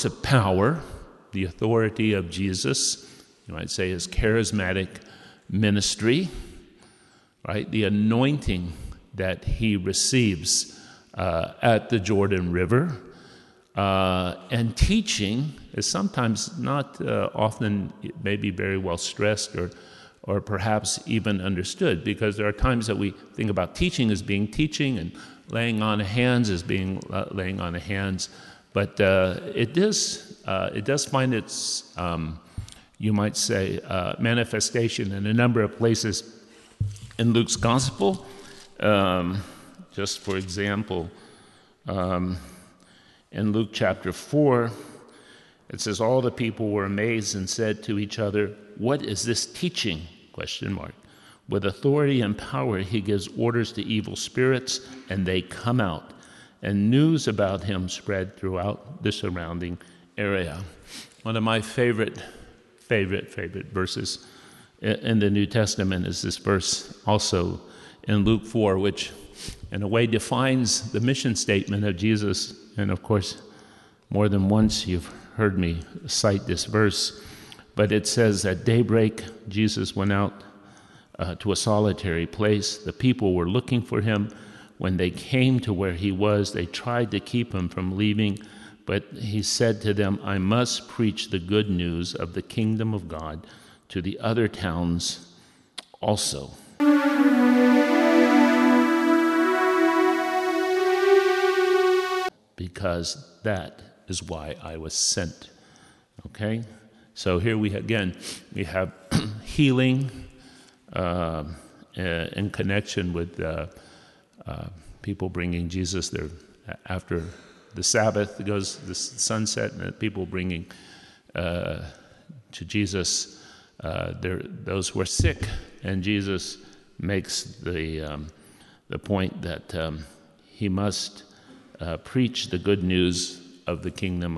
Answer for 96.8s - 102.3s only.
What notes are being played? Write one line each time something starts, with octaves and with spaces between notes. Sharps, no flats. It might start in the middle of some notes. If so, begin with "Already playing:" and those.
Already playing: C#4 D4
B3
D4
E4
F#4
F#4
G4
F#4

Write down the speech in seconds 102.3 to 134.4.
because that is why I was sent. Okay? So here we again, we have healing. Uh, uh, in connection with uh, uh, people bringing Jesus there after the Sabbath goes the sunset, and people bringing to Jesus those who are sick, and Jesus makes the um, the point that um, he must uh, preach the good news of the kingdom